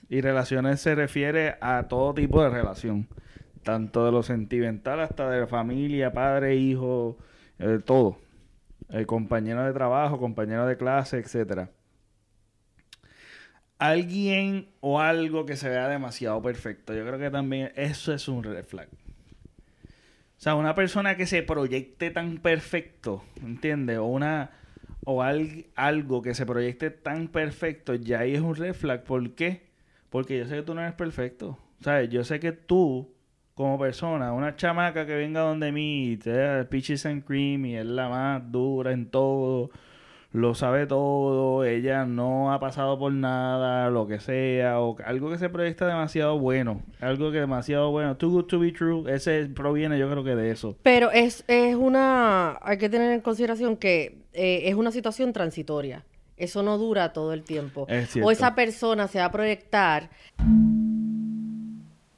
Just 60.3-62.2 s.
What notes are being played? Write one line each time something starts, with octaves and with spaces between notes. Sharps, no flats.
D#3 A3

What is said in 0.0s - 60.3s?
Y relaciones se refiere a todo tipo de relación. Tanto de lo sentimental hasta de familia, padre, hijo, eh, todo el compañero de trabajo, compañero de clase, etcétera. Alguien o algo que se vea demasiado perfecto. Yo creo que también eso es un red flag. O sea, una persona que se proyecte tan perfecto, ¿entiendes? O una o algo que se proyecte tan perfecto, ya ahí es un red flag. ¿Por qué? Porque yo sé que tú no eres perfecto. Sea, yo sé que tú como persona, una chamaca que venga donde mí, te peaches and cream y es la más dura en todo, lo sabe todo, ella no ha pasado por nada, lo que sea, o algo que se proyecta demasiado bueno, algo que demasiado bueno, too good to be true, ese proviene yo creo que de eso. Pero es, es una, hay que tener en consideración que eh, es una situación transitoria. Eso no dura todo el tiempo. o esa persona se va a proyectar